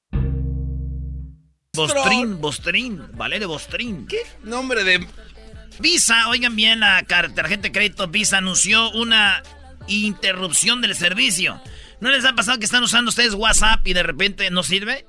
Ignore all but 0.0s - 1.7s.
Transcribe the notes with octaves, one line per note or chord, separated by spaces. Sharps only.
C2 D#3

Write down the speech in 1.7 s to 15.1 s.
Bostrin, Bostrin. Valery Bostrin. ¿Qué nombre de...? Visa, oigan bien, la tarjeta de crédito Visa anunció una interrupción del servicio. ¿No les ha pasado que están usando ustedes WhatsApp y de repente no sirve?